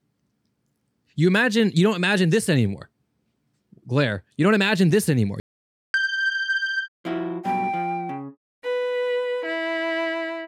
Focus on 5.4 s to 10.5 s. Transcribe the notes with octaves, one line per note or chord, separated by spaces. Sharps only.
G6
F3 E4 F#4
G2 B2 F#3 G5
F3
C#3
B4
E4